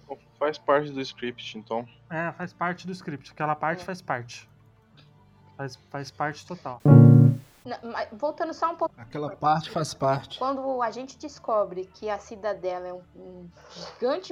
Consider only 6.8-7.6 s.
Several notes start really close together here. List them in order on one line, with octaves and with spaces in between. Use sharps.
D3 C#4 A#2